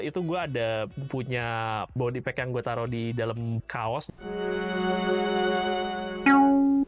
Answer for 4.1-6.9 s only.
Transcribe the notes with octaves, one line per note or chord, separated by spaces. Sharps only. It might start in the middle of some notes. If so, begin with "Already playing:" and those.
F#3 G#3 F#5
C#4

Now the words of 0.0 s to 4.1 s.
itu gue ada punya body pack yang gue taruh di dalam kaos